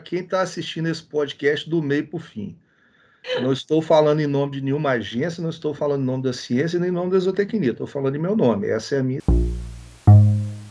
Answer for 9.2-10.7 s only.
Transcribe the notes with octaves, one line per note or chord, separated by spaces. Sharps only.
A#1
G#2